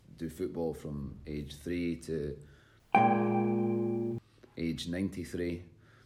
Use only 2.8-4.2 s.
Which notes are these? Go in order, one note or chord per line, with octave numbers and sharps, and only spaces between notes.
A#2 G#3 G5